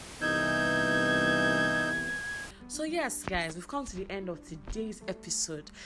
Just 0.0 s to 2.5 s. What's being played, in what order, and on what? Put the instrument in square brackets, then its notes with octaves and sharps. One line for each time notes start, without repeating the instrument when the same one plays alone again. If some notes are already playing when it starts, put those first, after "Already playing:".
[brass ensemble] C2 E3 B3 [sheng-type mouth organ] D#4 E6 G6 [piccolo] G#6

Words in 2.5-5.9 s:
So yes guys we've come to the end of today's episode.